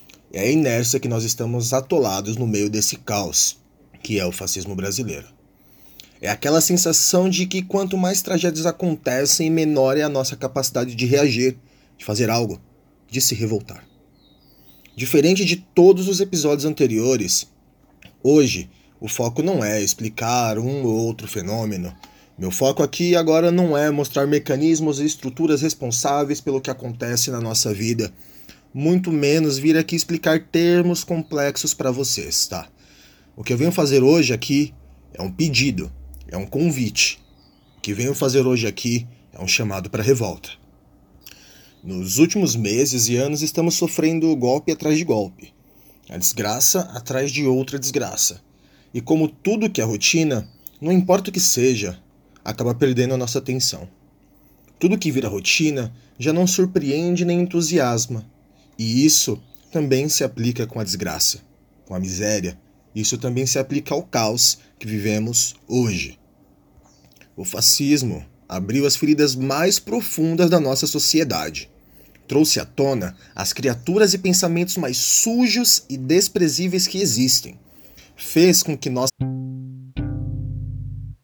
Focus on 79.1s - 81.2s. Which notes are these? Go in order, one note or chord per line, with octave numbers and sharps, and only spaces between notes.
C3 C4
G1 C3 D4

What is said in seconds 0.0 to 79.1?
é a inércia que nós estamos atolados no meio desse caos, que é o fascismo brasileiro. É aquela sensação de que quanto mais tragédias acontecem, menor é a nossa capacidade de reagir, de fazer algo, de se revoltar. Diferente de todos os episódios anteriores, hoje o foco não é explicar um ou outro fenômeno. Meu foco aqui agora não é mostrar mecanismos e estruturas responsáveis pelo que acontece na nossa vida, muito menos vir aqui explicar termos complexos para vocês, tá? O que eu venho fazer hoje aqui é um pedido, é um convite. O que venho fazer hoje aqui é um chamado para revolta. Nos últimos meses e anos estamos sofrendo golpe atrás de golpe, a desgraça atrás de outra desgraça. E como tudo que é rotina, não importa o que seja, acaba perdendo a nossa atenção. Tudo que vira rotina já não surpreende nem entusiasma. E isso também se aplica com a desgraça, com a miséria. Isso também se aplica ao caos que vivemos hoje. O fascismo abriu as feridas mais profundas da nossa sociedade trouxe à tona as criaturas e pensamentos mais sujos e desprezíveis que existem. Fez com que nós